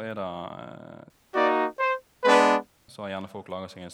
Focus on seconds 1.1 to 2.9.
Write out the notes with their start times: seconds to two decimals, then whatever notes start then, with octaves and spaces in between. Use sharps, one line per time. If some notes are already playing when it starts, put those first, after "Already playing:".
1.34 A#3 D#4 F#4 D5
1.79 C5
2.23 G#3 B3 D4 B4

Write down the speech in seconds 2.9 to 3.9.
så har gjerne folk laga seg en